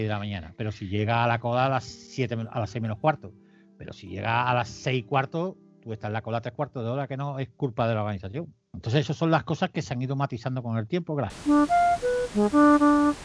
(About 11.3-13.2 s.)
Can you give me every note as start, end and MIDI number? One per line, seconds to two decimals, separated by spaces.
11.46 11.64 62
11.69 11.94 77
12.02 12.25 71
12.34 12.46 56
12.52 12.76 62
12.79 13.09 62